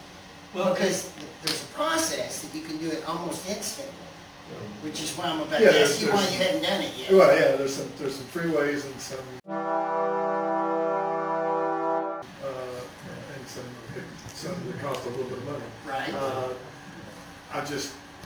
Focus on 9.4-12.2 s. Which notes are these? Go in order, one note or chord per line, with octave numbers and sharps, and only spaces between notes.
E3 G3